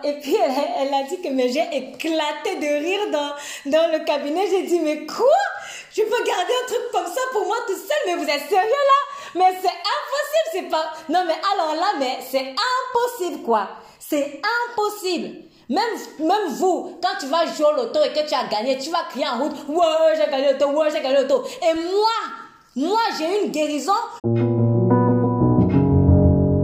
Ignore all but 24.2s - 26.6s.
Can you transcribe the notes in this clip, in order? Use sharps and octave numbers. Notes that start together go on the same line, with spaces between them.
A#2
B3
A#2
F#3
B3
B3
B3
B1
F#2
C#3
F#1
F#1
F#1